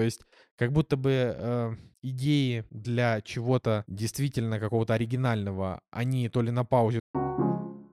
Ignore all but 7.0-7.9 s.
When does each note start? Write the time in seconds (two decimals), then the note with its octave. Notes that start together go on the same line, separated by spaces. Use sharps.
7.15 C#2 F#4
7.38 C#3 F3 G#3